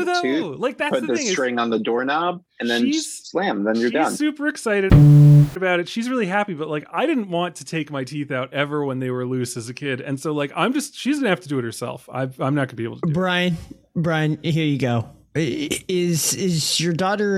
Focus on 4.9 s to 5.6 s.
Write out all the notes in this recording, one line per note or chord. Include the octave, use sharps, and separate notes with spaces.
D3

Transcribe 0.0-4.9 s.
the though. tooth, Like that's put the the, thing. is- string on the doorknob, and then slam. Then you're She's done. super excited